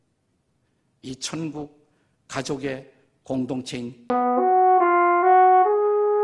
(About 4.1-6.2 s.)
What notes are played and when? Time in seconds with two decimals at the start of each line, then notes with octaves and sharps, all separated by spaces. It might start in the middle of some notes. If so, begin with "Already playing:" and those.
Already playing: B3
4.38 F#4
4.80 F4
5.22 F#4
5.65 G#4